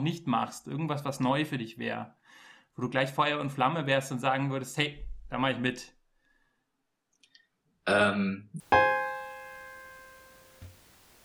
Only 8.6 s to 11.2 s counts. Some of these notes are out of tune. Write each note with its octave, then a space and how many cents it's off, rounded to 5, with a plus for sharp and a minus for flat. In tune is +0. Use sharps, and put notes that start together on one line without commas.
C5 +0 G#5 +0